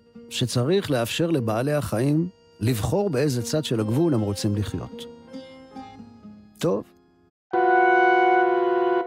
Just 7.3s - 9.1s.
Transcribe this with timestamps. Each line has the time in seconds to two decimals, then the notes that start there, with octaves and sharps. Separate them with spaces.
7.53 F4 F#4 B4 F#5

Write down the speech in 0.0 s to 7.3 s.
שצריך לאפשר לבעלי החיים לבחור באיזה צד של הגבול הם רוצים לחיות. טוב,